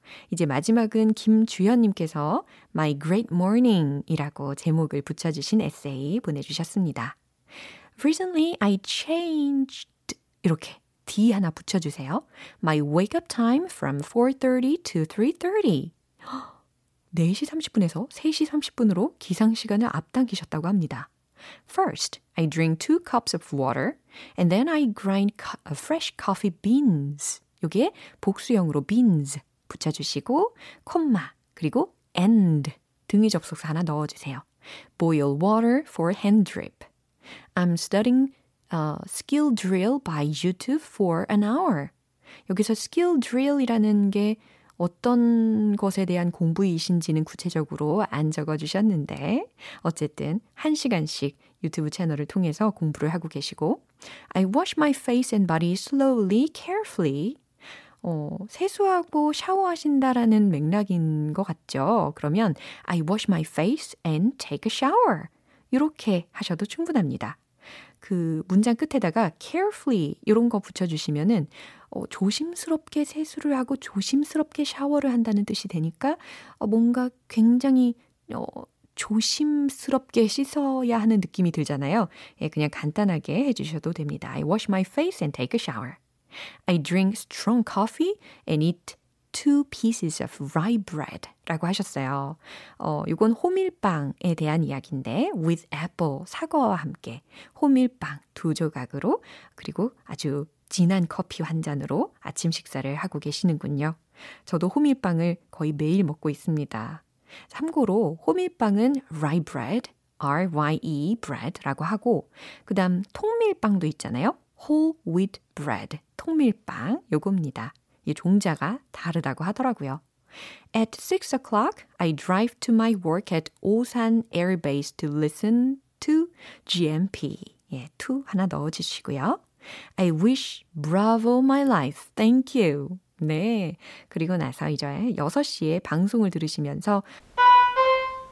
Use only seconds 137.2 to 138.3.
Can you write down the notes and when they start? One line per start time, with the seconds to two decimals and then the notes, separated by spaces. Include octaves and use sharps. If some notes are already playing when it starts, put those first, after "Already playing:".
137.38 B4
137.76 C5